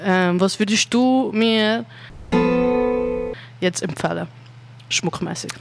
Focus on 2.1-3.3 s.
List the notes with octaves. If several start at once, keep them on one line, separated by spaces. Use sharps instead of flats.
F3 B3 A4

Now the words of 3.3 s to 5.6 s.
jetzt empfehlen? Schmuckmäßig.